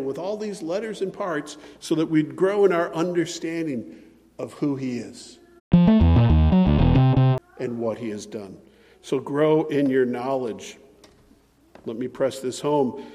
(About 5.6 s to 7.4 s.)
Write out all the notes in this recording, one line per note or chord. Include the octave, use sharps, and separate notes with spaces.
F3
A3
E2
A#2
D#2
F#3
D2
E1
C3
C3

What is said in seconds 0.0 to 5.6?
with all these letters and parts, so that we'd grow in our understanding of who he is